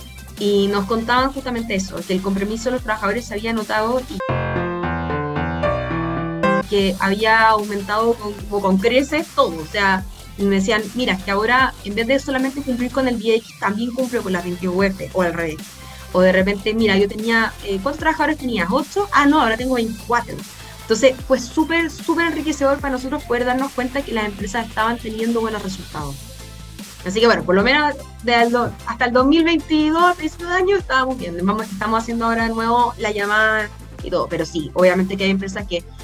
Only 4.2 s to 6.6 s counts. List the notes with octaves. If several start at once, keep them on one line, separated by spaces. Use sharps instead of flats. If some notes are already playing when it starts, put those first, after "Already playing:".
Already playing: C5
F1
F3
E2
D3
E2
B1 D5
E3
E3
G3 C5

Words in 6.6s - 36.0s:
que había aumentado con, con creces todo, o sea, y me decían, mira, que ahora en vez de solamente cumplir con el DX, también cumplo con las 21 UF o al revés. O de repente, mira, yo tenía, eh, ¿cuántos trabajadores tenías? ¿8? Ah, no, ahora tengo 24. Entonces, fue súper, súper enriquecedor para nosotros poder darnos cuenta que las empresas estaban teniendo buenos resultados. Así que bueno, por lo menos hasta el 2022, este año, estábamos bien. estamos haciendo ahora de nuevo la llamada y todo. Pero sí, obviamente que hay empresas que